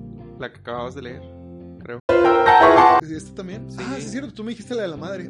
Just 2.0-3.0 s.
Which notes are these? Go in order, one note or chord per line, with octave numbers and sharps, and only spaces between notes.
F4 B4 C5
A#4 G5 E6
F#5 G5 A5 A#5 G6 A#6
E4 F4 G#4 B4 E5 C#6
F#5 A5 C6 D6